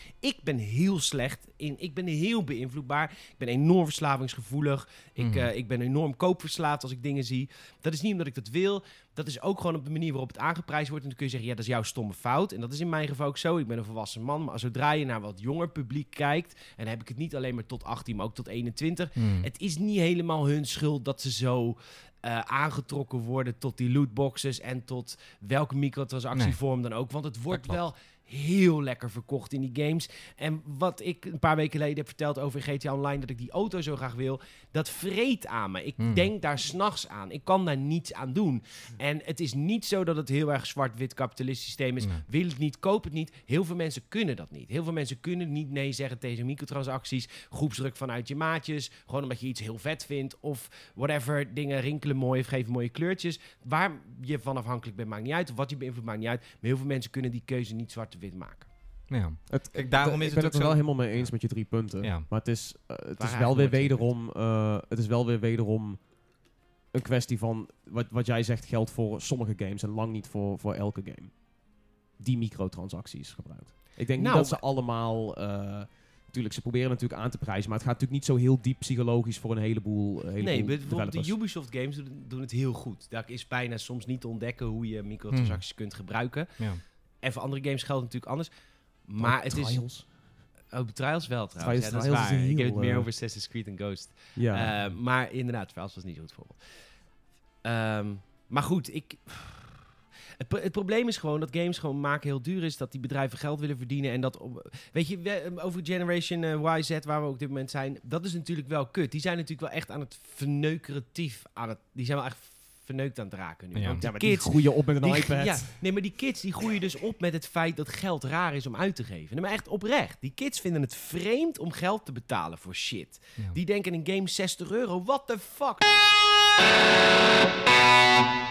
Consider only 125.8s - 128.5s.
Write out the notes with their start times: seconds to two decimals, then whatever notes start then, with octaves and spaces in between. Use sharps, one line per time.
125.82 G#4
126.58 F#3 A3
127.67 B2 B3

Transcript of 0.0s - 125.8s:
Ik ben heel slecht in, ik ben heel beïnvloedbaar. Ik ben enorm verslavingsgevoelig. Ik, Mhm. eh, ik ben enorm koopverslaafd als ik dingen zie. Dat is niet omdat ik dat wil. Dat is ook gewoon op de manier waarop het aangeprijsd wordt. En dan kun je zeggen, ja, dat is jouw stomme fout. En dat is in mijn geval ook zo. Ik ben een volwassen man. Maar zodra je naar wat jonger publiek kijkt... en dan heb ik het niet alleen maar tot 18, maar ook tot 21... Hmm. het is niet helemaal hun schuld dat ze zo eh, aangetrokken worden tot die lootboxes... en tot welke microtransactievorm dan ook. Want het wordt wel heel lekker verkocht in die games. En wat ik een paar weken geleden heb verteld over GTA Online... dat ik die auto zo graag wil, dat vreet aan me. Ik Hmm. denk daar s'nachts aan. Ik kan daar niets aan doen. En het is niet zo dat het heel erg zwart-wit kapitalistisch systeem is. Wil het niet, koop het niet. Heel veel mensen kunnen dat niet. Heel veel mensen kunnen niet nee zeggen tegen microtransacties. Groepsdruk vanuit je maatjes. Gewoon omdat je iets heel vet vindt. Of whatever. Dingen rinkelen mooi of geven mooie kleurtjes. Waar je van afhankelijk bent, maakt niet uit. Wat je beïnvloedt, maakt niet uit. Maar heel veel mensen kunnen die keuze niet zwart-wit maken. Ja. Het, Kijk, daarom is ik het ben het er zo- wel helemaal mee eens met je drie punten. Ja. Maar het is, eh, het is wel weer wederom... eh, het is wel weer wederom een kwestie van... Wat, wat jij zegt geldt voor sommige games en lang niet voor, voor elke game. Die microtransacties gebruikt. Ik denk Nou, niet dat ze allemaal... eh Tuurlijk, ze proberen natuurlijk aan te prijzen, maar het gaat natuurlijk niet zo heel diep psychologisch voor een heleboel, een heleboel Nee, bijvoorbeeld developers. de Ubisoft games doen, doen het heel goed. Daar is bijna soms niet te ontdekken hoe je microtransacties kunt gebruiken. Ja. En voor andere games geldt het natuurlijk anders. Maar het is... Oh, Trials wel trouwens. Trials- ja, dat Trials is is waar. een Ik heb het meer over Assassin's Creed en Ghost. Ja. Eh, maar inderdaad, Trials was niet zo goed voorbeeld. Ehm, maar goed, ik... Het, pro- het probleem is gewoon dat games gewoon maken heel duur is. Dat die bedrijven geld willen verdienen. En dat, op- weet je, we- over Generation eh, YZ, waar we ook op dit moment zijn. Dat is natuurlijk wel kut. Die zijn natuurlijk wel echt aan het verneukeratief. Aan het, die zijn wel echt verneukt aan het raken nu. Ja. Want die ja, maar die kids, groeien op met een die- iPad. Ja, nee, maar die kids die groeien dus op met het feit dat geld raar is om uit te geven. Nee, maar echt oprecht. Die kids vinden het vreemd om geld te betalen voor shit. Ja. Die denken een game 60 euro. What the fuck?